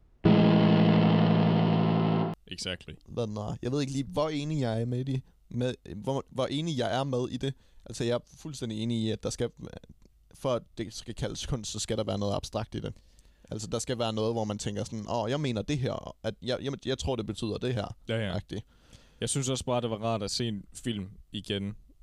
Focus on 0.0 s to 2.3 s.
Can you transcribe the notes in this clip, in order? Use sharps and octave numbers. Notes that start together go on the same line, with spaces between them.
A2 E3 G#3